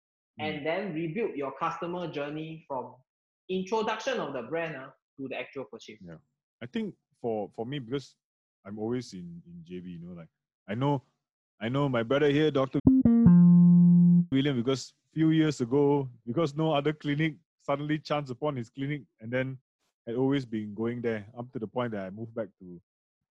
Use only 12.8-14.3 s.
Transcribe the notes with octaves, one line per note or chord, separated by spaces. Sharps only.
C4
A#3
F3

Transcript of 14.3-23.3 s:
William, because few years ago, because no other clinic suddenly chanced upon his clinic, and then had always been going there up to the point that I moved back to